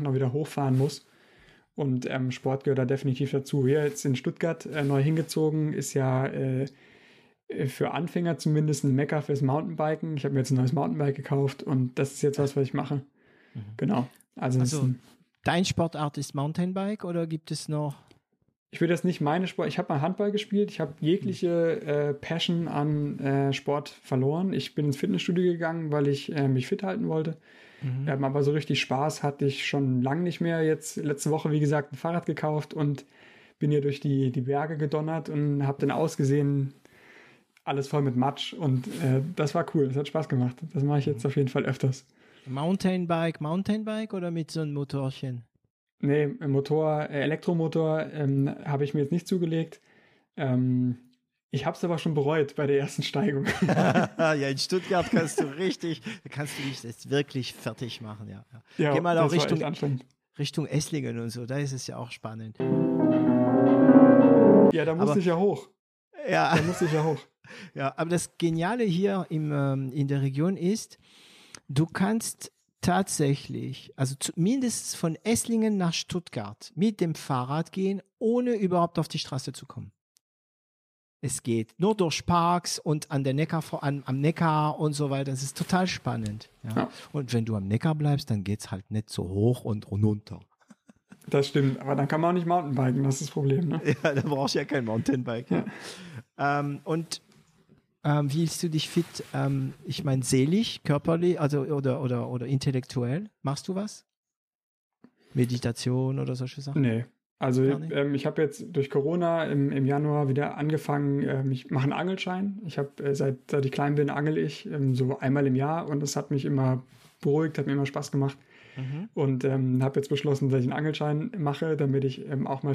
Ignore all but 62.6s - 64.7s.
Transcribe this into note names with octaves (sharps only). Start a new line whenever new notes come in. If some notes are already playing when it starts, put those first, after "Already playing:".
Already playing: C3 E3 E4
E3
B2 D#4
B2
C4
C3 C#4
C4
D#3 C#4
B3
C4
B2 C#4
A#3
B2 A3
G3
G#3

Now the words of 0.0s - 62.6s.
noch wieder hochfahren muss. Und ähm, Sport gehört da definitiv dazu. Hier jetzt in Stuttgart äh, neu hingezogen, ist ja äh, für Anfänger zumindest ein Mecker fürs Mountainbiken. Ich habe mir jetzt ein neues Mountainbike gekauft und das ist jetzt was, was ich mache. Mhm. Genau. Also, also dein Sportart ist Mountainbike oder gibt es noch? Ich würde das nicht meine Sport. Ich habe mal Handball gespielt. Ich habe jegliche äh, Passion an äh, Sport verloren. Ich bin ins Fitnessstudio gegangen, weil ich äh, mich fit halten wollte. Mhm. Ähm, aber so richtig Spaß hatte ich schon lange nicht mehr. Jetzt letzte Woche, wie gesagt, ein Fahrrad gekauft und bin hier durch die, die Berge gedonnert und habe dann ausgesehen, alles voll mit Matsch. Und äh, das war cool. Das hat Spaß gemacht. Das mache ich jetzt auf jeden Fall öfters. Mountainbike, Mountainbike oder mit so einem Motorchen? Nee, Motor, äh, Elektromotor ähm, habe ich mir jetzt nicht zugelegt. Ähm, ich habe es aber schon bereut bei der ersten Steigung. ja, in Stuttgart kannst du richtig, kannst du dich jetzt wirklich fertig machen, ja. ja. ja Geh mal auch Richtung, Richtung Esslingen und so, da ist es ja auch spannend.